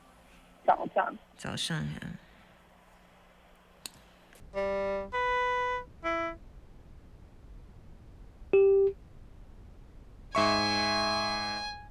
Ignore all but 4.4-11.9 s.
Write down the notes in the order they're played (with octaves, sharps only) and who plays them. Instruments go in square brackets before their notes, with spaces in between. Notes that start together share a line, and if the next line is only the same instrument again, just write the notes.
[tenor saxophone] G3
B4
E4
[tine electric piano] G4
[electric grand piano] G#2 E5 C#6 [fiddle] G#5